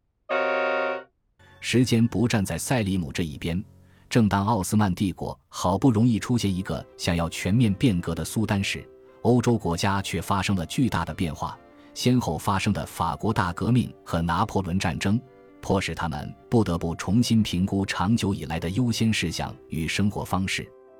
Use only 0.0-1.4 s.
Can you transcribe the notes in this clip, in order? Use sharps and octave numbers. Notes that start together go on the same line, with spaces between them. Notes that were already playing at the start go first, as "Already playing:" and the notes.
C3 F#4 A#4 C#5 D#5 F5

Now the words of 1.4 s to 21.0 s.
时间不站在塞利姆这一边。正当奥斯曼帝国好不容易出现一个想要全面变革的苏丹时，欧洲国家却发生了巨大的变化。先后发生的法国大革命和拿破仑战争，迫使他们不得不重新评估长久以来的优先事项与生活方式。